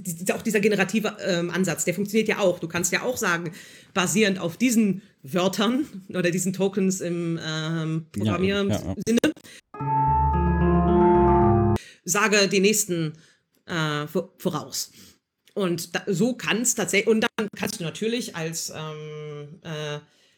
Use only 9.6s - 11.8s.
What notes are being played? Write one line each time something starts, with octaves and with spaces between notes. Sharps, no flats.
G#4
C#3 A4
D2
F3 G#4
E4
F3 F4
F4
G#3 A4
A4
C2 G#4
G4
G#2 G#4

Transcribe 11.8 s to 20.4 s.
sage die nächsten äh, voraus. Und da, so kannst tatsächlich, und dann kannst du natürlich als ähm, äh,